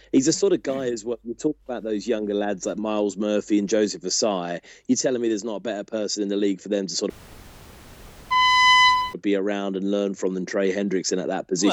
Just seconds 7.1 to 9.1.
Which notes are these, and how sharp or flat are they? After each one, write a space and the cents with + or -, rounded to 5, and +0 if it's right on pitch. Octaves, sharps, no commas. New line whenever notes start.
B5 +30